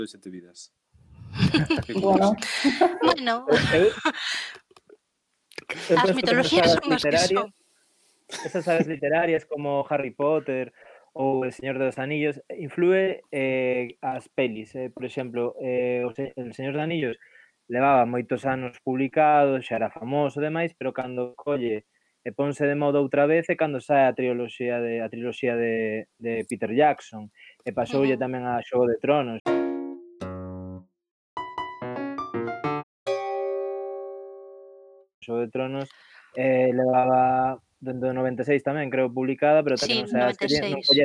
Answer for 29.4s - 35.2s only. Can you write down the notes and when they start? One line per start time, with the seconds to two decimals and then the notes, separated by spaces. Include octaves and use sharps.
29.46 C#4 F4 A#4 D#5 F5
30.21 F#2
31.37 B5
31.58 B5
31.82 B2
31.96 C#4
32.18 D6
32.34 A#2
32.47 F5
32.64 D3
33.07 G4 C#5 D#5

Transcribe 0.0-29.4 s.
de sete vidas. bueno. bueno. As mitologías son as que son esas sagas literarias como Harry Potter ou El Señor dos Anillos influe eh, as pelis. Eh, por exemplo, eh, o se, El Señor dos Anillos levaba moitos anos publicado, xa era famoso e demais, pero cando colle e ponse de modo outra vez e cando sae a triloxía de a triloxía de, de Peter Jackson e pasoulle uh -huh. tamén a Xogo de Tronos,